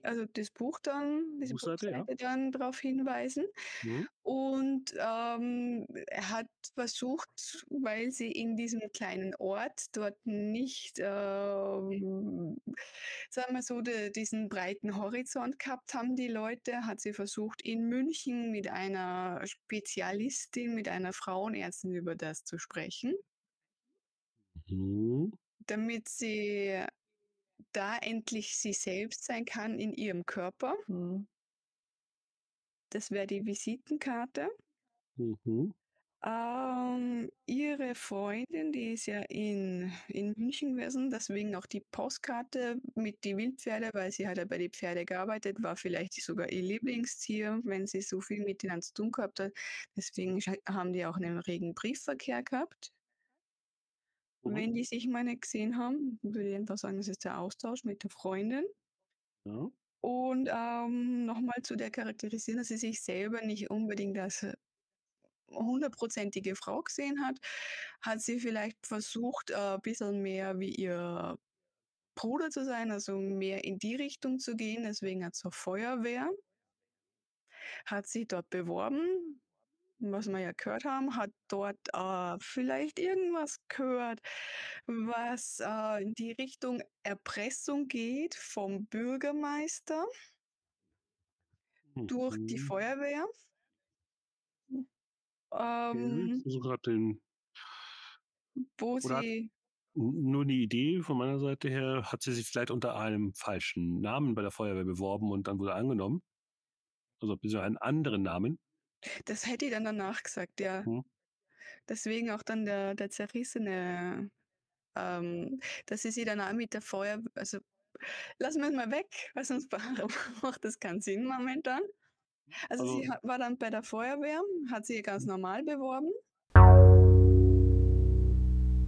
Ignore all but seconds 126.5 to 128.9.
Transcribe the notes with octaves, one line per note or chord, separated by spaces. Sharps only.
B1 F#2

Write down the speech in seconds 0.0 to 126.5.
also das Buch dann, diese Buchseite, Buchseite ja. dann darauf hinweisen. Mhm. Und ähm, er hat versucht, weil sie in diesem kleinen Ort dort nicht, ähm, sagen wir so, de, diesen breiten Horizont gehabt haben, die Leute, hat sie versucht, in München mit einer Spezialistin, mit einer Frauenärztin über das zu sprechen. Mhm damit sie da endlich sie selbst sein kann in ihrem Körper. Mhm. Das wäre die Visitenkarte. Mhm. Ähm, ihre Freundin, die ist ja in, in München gewesen, deswegen auch die Postkarte mit die Wildpferde, weil sie hat ja bei den Pferden gearbeitet, war vielleicht sogar ihr Lieblingstier, wenn sie so viel mit ihnen zu tun gehabt hat. Deswegen haben die auch einen regen Briefverkehr gehabt. Mhm. Wenn die sich mal nicht gesehen haben, würde ich einfach sagen, das ist der Austausch mit der Freundin. Ja. Und ähm, nochmal zu der Charakterisierung, dass sie sich selber nicht unbedingt als hundertprozentige Frau gesehen hat, hat sie vielleicht versucht, äh, ein bisschen mehr wie ihr Bruder zu sein, also mehr in die Richtung zu gehen, deswegen hat zur Feuerwehr, hat sie dort beworben, was wir ja gehört haben, hat dort äh, vielleicht irgendwas gehört, was äh, in die Richtung Erpressung geht vom Bürgermeister mhm. durch die mhm. Feuerwehr. Ähm, ich gerade den. Wo sie. Nur eine Idee von meiner Seite her, hat sie sich vielleicht unter einem falschen Namen bei der Feuerwehr beworben und dann wurde angenommen. Also einen anderen Namen. Das hätte ich dann danach gesagt, ja. Mhm. Deswegen auch dann der, der zerrissene, ähm, dass sie sich dann auch mit der Feuer, also lassen wir es mal weg, weil sonst macht das keinen Sinn momentan. Also, also sie war dann bei der Feuerwehr, hat sich ganz mhm. normal beworben,